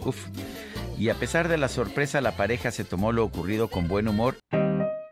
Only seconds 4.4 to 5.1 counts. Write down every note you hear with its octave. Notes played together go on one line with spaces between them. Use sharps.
D#2 D#3 G3 C4 G4 D#5
D#5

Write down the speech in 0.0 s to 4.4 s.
Uf. Y a pesar de la sorpresa, la pareja se tomó lo ocurrido con buen humor